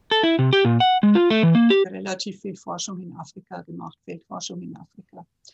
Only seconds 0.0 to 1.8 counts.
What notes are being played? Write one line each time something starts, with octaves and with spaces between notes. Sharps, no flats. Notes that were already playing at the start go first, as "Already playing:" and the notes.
A4
E4
C3
G4
A#2
F#5
G#3
F4
A3
E3
A#3
G4